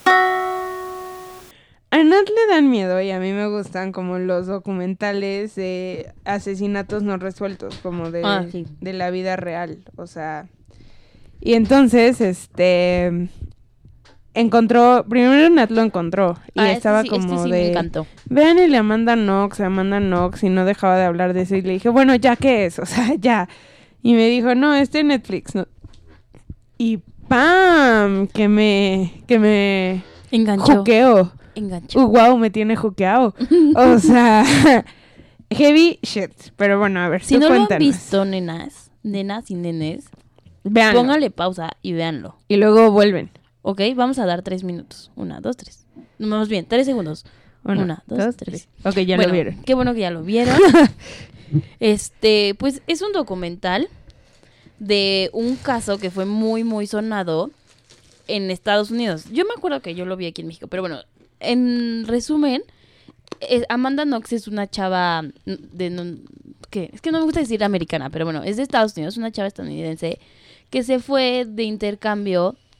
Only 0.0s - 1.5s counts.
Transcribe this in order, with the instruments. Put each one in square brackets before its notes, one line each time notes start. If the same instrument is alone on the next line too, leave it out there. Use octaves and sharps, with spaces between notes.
[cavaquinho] F#4 E5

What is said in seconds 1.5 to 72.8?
A Nat le dan miedo y a mí me gustan como los documentales de asesinatos no resueltos, como de, Ah, sí. de la vida real. O sea. Y entonces, este. Encontró. Primero Nat lo encontró. Y Ah, este estaba sí, este como sí me de. encantó. Vean y le Amanda Knox, a Amanda Knox, y no dejaba de hablar de eso. Y le dije, bueno, ¿ya qué es? O sea, ya. Y me dijo, no, este Netflix. No. Y ¡pam! Que me, que me Enganchó. juqueo. Enganchó. Uh, wow, me tiene juqueado. O sea, heavy shit. Pero bueno, a ver, si tú no lo han visto, nenas, nenas y nenes, Véanlo. póngale pausa y véanlo. Y luego vuelven. ¿Ok? Vamos a dar tres minutos. Una, dos, tres. Más bien, tres segundos. Una, dos, tres. Ok, ya Bueno, lo vieron. Qué bueno que ya lo vieron. Este, pues es un documental de un caso que fue muy, muy sonado en Estados Unidos. Yo me acuerdo que yo lo vi aquí en México, pero bueno, en resumen, Amanda Knox es una chava de... ¿qué? Es que no me gusta decir americana, pero bueno, es de Estados Unidos, una chava estadounidense que se fue de intercambio